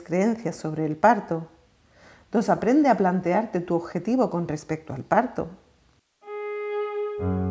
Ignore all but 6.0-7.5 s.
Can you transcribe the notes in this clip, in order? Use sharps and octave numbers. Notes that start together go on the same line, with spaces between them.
G#4
F#2